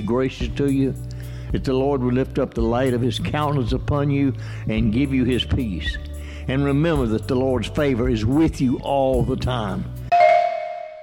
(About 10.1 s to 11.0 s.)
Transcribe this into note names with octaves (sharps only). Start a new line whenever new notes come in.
F5
D#5
E5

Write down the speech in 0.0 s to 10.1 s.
gracious to you, that the Lord would lift up the light of His countenance upon you and give you His peace. And remember that the Lord's favor is with you all the time.